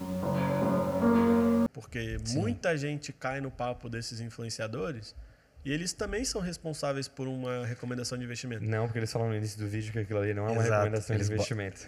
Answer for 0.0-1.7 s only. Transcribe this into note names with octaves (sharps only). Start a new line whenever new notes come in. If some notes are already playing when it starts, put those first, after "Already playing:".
Already playing: F#2
F#1
F#2
A#3